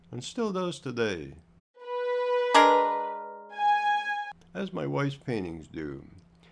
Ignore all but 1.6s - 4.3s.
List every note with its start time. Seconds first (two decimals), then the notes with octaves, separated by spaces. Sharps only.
1.83 B4
2.54 G#3 D4 A#4
3.56 G#5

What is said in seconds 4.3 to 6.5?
as my wife's paintings do.